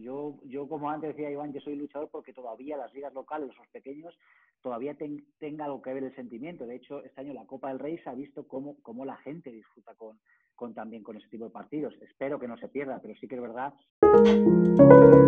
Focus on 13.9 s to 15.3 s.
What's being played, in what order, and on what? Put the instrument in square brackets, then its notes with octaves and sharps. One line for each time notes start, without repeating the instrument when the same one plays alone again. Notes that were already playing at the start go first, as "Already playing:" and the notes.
[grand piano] G#4
G#3 A#4
F3
C#3 C#5
B4
A#4
C#3 B4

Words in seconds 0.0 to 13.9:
Yo, yo como antes decía Iván, yo soy luchador porque todavía las ligas locales, los pequeños, todavía tenga algo que ver el sentimiento. De hecho, este año la Copa del Rey se ha visto cómo, cómo la gente disfruta con, con también con ese tipo de partidos. Espero que no se pierda, pero sí que es verdad